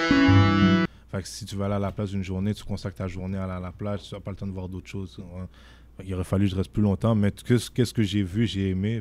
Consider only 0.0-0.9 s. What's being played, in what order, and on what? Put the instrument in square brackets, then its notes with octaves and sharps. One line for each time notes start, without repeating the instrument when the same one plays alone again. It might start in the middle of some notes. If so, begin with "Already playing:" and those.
Already playing: [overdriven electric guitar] E3
[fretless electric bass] C#4
G2
G2
F#3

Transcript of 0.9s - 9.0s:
Fait que si tu veux aller à la plage une journée, tu consacres ta journée à aller à la plage, tu n'as pas le temps de voir d'autres choses. Il aurait fallu que je reste plus longtemps, mais qu'est-ce que j'ai vu, j'ai aimé,